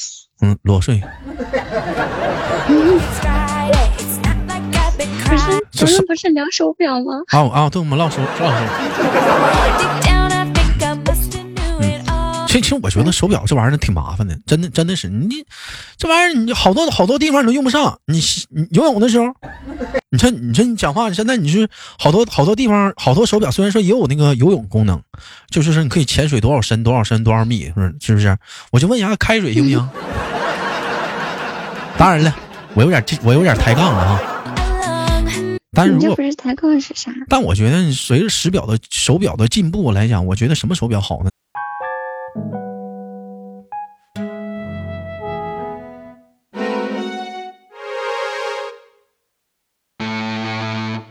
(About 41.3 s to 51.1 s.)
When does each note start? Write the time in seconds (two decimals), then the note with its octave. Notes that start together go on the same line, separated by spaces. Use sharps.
41.55 G#5 B5 C#6 G6
41.81 C5 F#5 A5 D6 G#6 A6
42.35 A2 D#3 G#3 A3
42.51 G3 B4 F#5
43.72 G#5
44.16 G#3 E5
44.58 F#1 F#2 E3
45.22 F1 E3 G#4
45.57 B3
46.55 G#3 A3 C4 F#4 A#4 B4
46.95 F#4 F#5
47.69 G#4 A#4 C5 C#5
50.00 A2 A3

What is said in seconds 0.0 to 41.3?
嗯，裸睡。咱们不是聊手表吗？啊啊，对，我们唠手唠手。嗯，其实我觉得手表这玩意儿挺麻烦的，真的真的是你这玩意儿你好多好多地方你都用不上。你你游泳的时候，你说你说你讲话，现在你是好多好多地方好多手表，虽然说也有那个游泳功能，就是说你可以潜水多少深多少深多少米，是不是？是不是？我就问一下，开水行不行？当然了，我有点我有点抬杠了啊。但是如果不是抬杠是啥？但我觉得随着时表的手表的进步来讲，我觉得什么手表好呢？